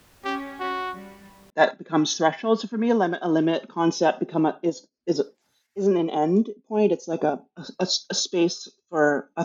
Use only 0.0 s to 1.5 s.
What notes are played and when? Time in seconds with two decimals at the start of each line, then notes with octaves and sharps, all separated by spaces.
0.25 C#4 G4
0.60 F#4
0.95 G3